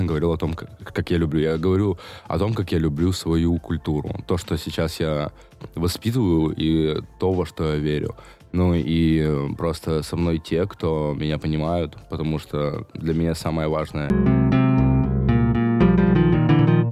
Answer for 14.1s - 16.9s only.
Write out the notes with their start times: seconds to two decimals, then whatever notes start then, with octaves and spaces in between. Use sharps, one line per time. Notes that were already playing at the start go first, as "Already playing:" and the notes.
Already playing: C2 F#3 G#3
14.26 C3
14.52 C3
14.78 C2
15.04 C2
15.29 A#2
15.55 A#2
15.80 B1 F3 G3
15.98 F3 G3
16.07 B1
16.15 D#3 F3
16.32 A#2 D#3
16.49 D3 E3
16.59 A#2
16.67 D#3 F3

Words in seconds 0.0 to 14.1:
говорил о том, как, как я люблю. Я говорю о том, как я люблю свою культуру. То, что сейчас я воспитываю, и то, во что я верю. Ну и просто со мной те, кто меня понимают, потому что для меня самое важное